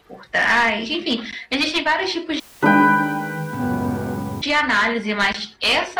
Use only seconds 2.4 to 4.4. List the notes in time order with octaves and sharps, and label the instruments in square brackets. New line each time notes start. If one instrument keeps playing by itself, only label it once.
[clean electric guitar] D#3 [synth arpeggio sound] G#3 D4 G#4 [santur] B4 G5
[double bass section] C#2 F#2 B3 [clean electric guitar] A2 C#3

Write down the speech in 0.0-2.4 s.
por trás. Enfim, existem vários tipos